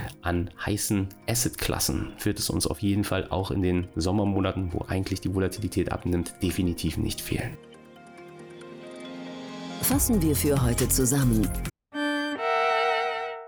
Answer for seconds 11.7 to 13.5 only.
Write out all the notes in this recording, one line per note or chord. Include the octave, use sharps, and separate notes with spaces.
D4 G6
A#4 E5 F#5 G5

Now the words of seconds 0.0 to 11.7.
an heißen Asset-Klassen wird es uns auf jeden Fall auch in den Sommermonaten, wo eigentlich die Volatilität abnimmt, definitiv nicht fehlen. Fassen wir für heute zusammen.